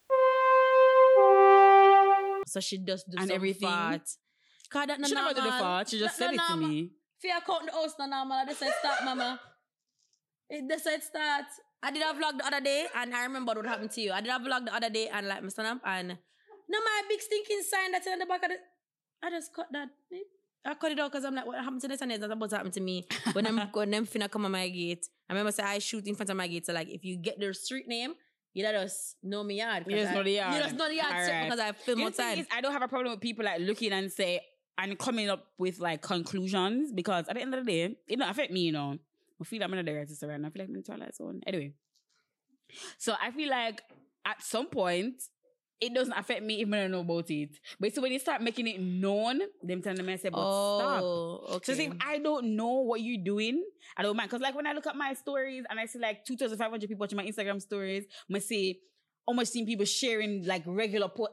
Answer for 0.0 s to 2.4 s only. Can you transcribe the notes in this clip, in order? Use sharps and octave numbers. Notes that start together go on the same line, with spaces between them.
C5
G4